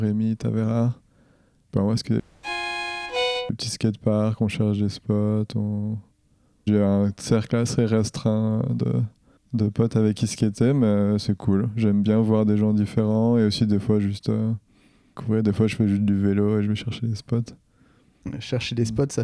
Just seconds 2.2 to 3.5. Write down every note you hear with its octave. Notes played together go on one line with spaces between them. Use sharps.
F4 G#5
B4 F#5